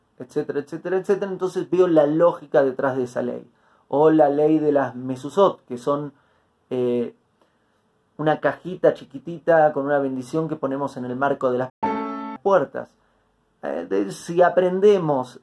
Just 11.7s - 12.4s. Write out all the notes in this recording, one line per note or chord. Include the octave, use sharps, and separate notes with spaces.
A3 C#4 A4 A5